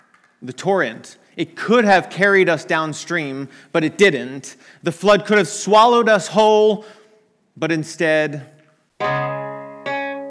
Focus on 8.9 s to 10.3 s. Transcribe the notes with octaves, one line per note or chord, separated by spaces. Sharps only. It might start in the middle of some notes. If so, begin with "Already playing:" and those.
C#3 G#3 B3
C#4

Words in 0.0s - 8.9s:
The torrent it could have carried us downstream, but it didn't. The flood could have swallowed us whole, but instead,